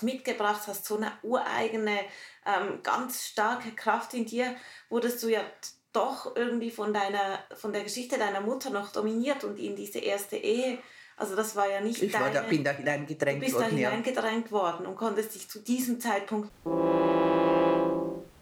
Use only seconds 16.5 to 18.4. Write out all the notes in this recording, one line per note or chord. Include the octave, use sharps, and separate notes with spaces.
E3 F3 G3 C#4 C5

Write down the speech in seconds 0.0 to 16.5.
mitgebracht hast, so eine ureigene, ähm, ganz starke Kraft in dir, wurdest du ja doch irgendwie von, deiner, von der Geschichte deiner Mutter noch dominiert und in diese erste Ehe also das war ja nicht ich deine... War da, bin da hineingedrängt du bist worden. da hineingedrängt ja. worden und konntest dich zu diesem Zeitpunkt